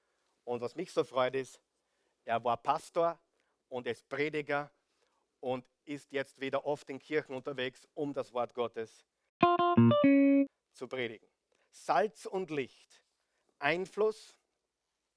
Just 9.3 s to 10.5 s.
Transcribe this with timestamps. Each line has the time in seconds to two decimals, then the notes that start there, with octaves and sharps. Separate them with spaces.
9.43 F4
9.59 F4
9.77 A#2
9.91 D5
10.04 C#4